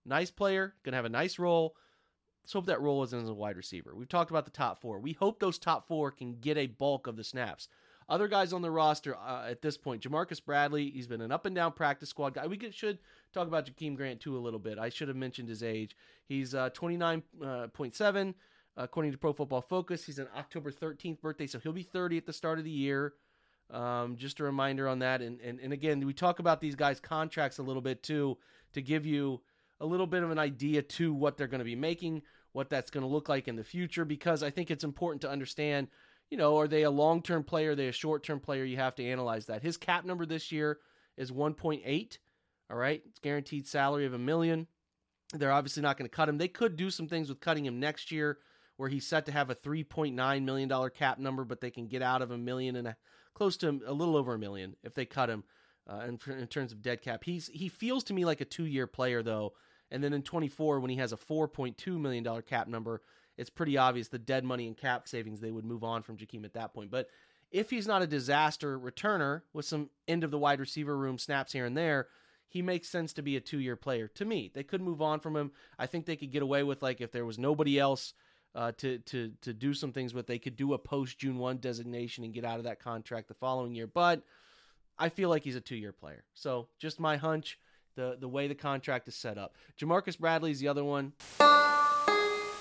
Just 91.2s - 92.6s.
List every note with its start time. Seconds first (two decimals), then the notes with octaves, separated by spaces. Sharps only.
91.40 D4
92.08 G#4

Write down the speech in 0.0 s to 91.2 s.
Nice player, gonna have a nice role. Let's hope that role isn't as a wide receiver. We've talked about the top four. We hope those top four can get a bulk of the snaps. Other guys on the roster uh, at this point, Jamarcus Bradley, he's been an up and down practice squad guy. We could, should talk about Jakeem Grant too a little bit. I should have mentioned his age. He's uh, 29.7 uh, according to Pro Football Focus. He's an October 13th birthday, so he'll be 30 at the start of the year. Um, just a reminder on that. And, and, and again, we talk about these guys' contracts a little bit too to give you a little bit of an idea to what they're going to be making, what that's going to look like in the future, because I think it's important to understand, you know, are they a long term player? Are they a short term player? You have to analyze that. His cap number this year is 1.8. All right. It's guaranteed salary of a million. They're obviously not going to cut him. They could do some things with cutting him next year where he's set to have a $3.9 million cap number, but they can get out of a million and a, close to a little over a million if they cut him uh, in, in terms of dead cap. He's He feels to me like a two year player, though. And then in 24, when he has a $4.2 million cap number, it's pretty obvious the dead money and cap savings, they would move on from Jakeem at that point. But if he's not a disaster returner with some end of the wide receiver room snaps here and there, he makes sense to be a two year player. To me, they could move on from him. I think they could get away with, like, if there was nobody else uh, to to to do some things with. They could do a post June one designation and get out of that contract the following year. But I feel like he's a two year player. So just my hunch. The, the way the contract is set up. Jamarcus Bradley is the other one.